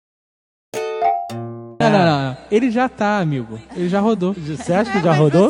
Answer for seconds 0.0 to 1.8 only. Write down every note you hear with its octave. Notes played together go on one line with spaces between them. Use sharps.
F#4 A4 D#5
F5 G5
A#2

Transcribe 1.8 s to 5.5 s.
Não, não, não. Ele já tá, amigo. Ele já rodou. Você acha que É, já mas rodou?